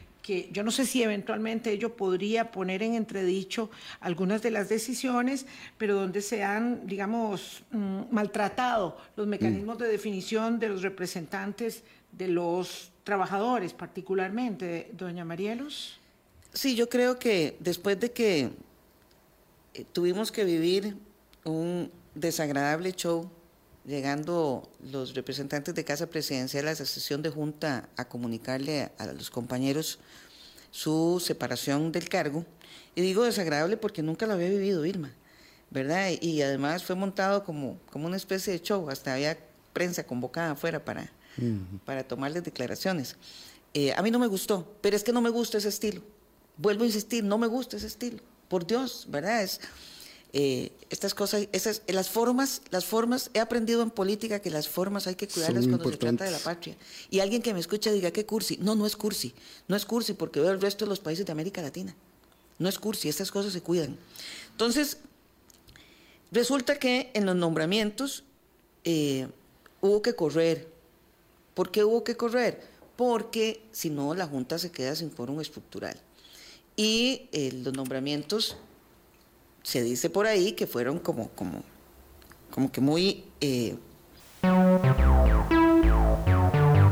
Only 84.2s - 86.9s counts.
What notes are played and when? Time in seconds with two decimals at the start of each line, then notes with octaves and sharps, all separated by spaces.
84.44 F#3
84.84 C3
84.98 C2
85.26 A1
85.51 E4
85.83 A1
86.27 F#2
86.54 D3
86.75 G2